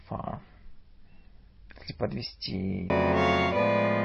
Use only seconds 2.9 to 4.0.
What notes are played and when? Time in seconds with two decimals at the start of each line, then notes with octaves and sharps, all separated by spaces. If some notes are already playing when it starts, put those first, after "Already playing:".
Already playing: F2 C#3 F#3 A3 B4 D5
3.15 C#5 F5
3.54 A2 F3 G#3 B3 B4 D5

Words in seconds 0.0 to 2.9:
far. Если подвести